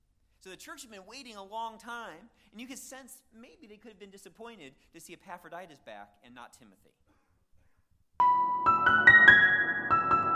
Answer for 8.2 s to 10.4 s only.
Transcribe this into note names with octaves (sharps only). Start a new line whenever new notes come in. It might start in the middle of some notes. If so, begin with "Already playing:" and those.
Already playing: B5
E6
F#6
A#6
G#6
E6
E6